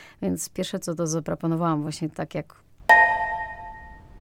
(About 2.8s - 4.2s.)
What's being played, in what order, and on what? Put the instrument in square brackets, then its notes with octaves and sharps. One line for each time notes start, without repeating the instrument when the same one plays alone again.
[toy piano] F5 A5 [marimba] A#6